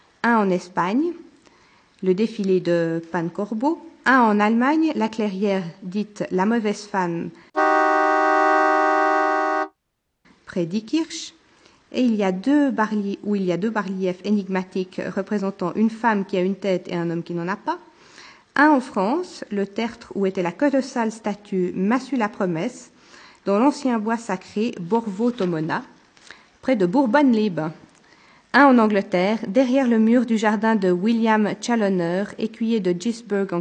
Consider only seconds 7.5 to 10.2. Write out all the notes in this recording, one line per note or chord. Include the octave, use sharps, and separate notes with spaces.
D#4 F#4 G4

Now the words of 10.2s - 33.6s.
près d'Ikirch, et il y a deux barliers, bas-reliefs énigmatiques représentant une femme qui a une tête et un homme qui n'en a pas. Un en France, le tertre où était la colossale statue Massu la promesse, dans l'ancien bois sacré Borvo Tomona, près de Bourbonne-les-Bains. Un en Angleterre, derrière le mur du jardin de William Challoner, écuyer de Gisburg en